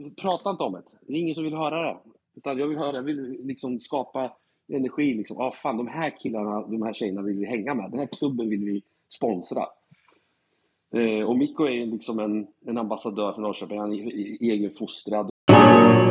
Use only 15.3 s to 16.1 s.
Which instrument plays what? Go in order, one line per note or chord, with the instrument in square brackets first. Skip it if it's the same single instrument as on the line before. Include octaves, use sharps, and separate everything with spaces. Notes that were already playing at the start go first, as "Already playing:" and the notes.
[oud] A#2 [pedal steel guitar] F#3 C#5 [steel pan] D4 G#4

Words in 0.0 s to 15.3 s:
prata inte om det. Det är ingen som vill höra det. Utan jag vill höra, jag vill liksom skapa energi. Liksom. Ah, fan, de här killarna, de här tjejerna vill vi hänga med. Den här klubben vill vi sponsra. Eh, och Mikko är liksom en, en ambassadör för Norrköping. Han är e-, egenfostrad.